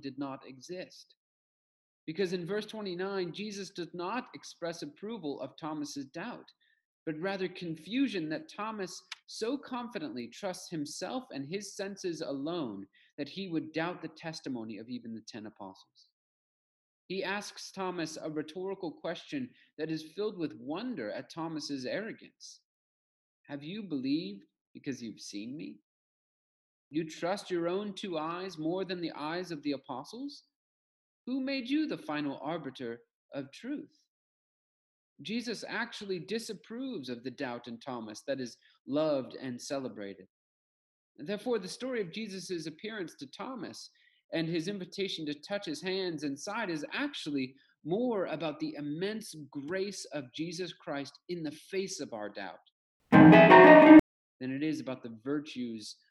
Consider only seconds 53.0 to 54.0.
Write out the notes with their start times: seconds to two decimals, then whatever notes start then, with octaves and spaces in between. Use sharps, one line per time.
53.12 E2 G#2 C3 D#3 F3
53.32 G#4 E5
53.50 F#4 C5 A#5
53.64 D4 D#5
53.82 D4 D#4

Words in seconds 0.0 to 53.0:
did not exist. Because in verse 29, Jesus does not express approval of Thomas's doubt, but rather confusion that Thomas so confidently trusts himself and his senses alone that he would doubt the testimony of even the 10 apostles. He asks Thomas a rhetorical question that is filled with wonder at Thomas's arrogance. Have you believed because you've seen me? You trust your own two eyes more than the eyes of the apostles? Who made you the final arbiter of truth? Jesus actually disapproves of the doubt in Thomas that is loved and celebrated. Therefore, the story of Jesus' appearance to Thomas and his invitation to touch his hands and side is actually more about the immense grace of Jesus Christ in the face of our doubt